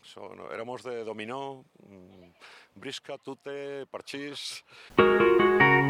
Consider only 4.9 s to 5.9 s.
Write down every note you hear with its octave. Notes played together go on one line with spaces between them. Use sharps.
G#3 F#4 A#4
F4 F#4 A#4
G#3 F#4
C#3 F#4 A#4